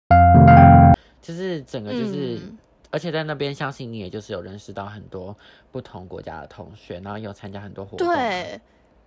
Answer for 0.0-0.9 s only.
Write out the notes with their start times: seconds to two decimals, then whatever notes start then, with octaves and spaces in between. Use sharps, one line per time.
0.11 F2 F5
0.35 C3 D#3 A3
0.48 F5
0.57 F2 G5